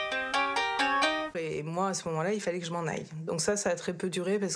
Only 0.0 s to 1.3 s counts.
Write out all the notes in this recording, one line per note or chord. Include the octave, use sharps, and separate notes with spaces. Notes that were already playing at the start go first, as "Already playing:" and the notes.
Already playing: G4 D#5
C4
C#4 G4 C#5
G4 A#4
C4 C#4 C#5
D#4 G4 D#5